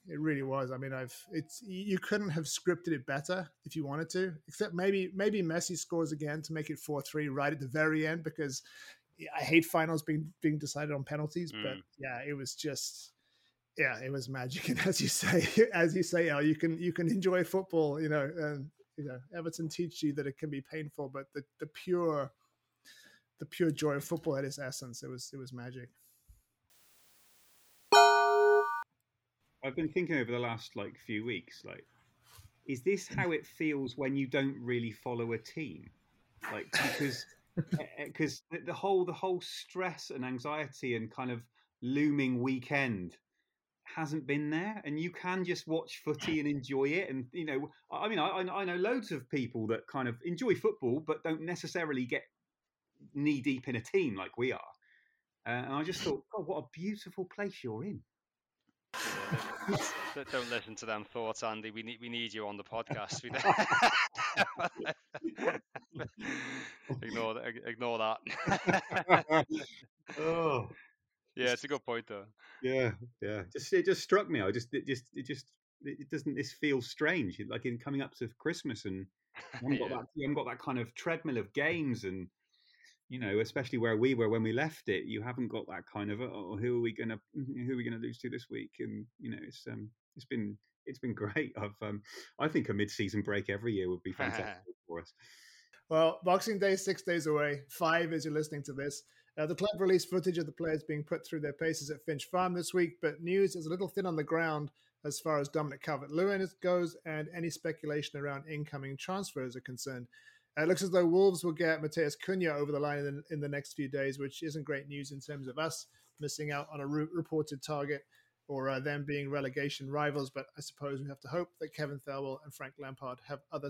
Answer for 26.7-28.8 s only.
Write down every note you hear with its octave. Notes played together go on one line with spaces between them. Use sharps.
G#4 F5 A#5 D6 F#6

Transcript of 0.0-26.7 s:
It really was. I mean, I've it's you couldn't have scripted it better if you wanted to, except maybe maybe Messi scores again to make it four three right at the very end because I hate finals being being decided on penalties. Mm. But yeah, it was just yeah, it was magic. And as you say, as you say, Al, you can you can enjoy football. You know, and you know, Everton teach you that it can be painful, but the the pure the pure joy of football at its essence, it was it was magic.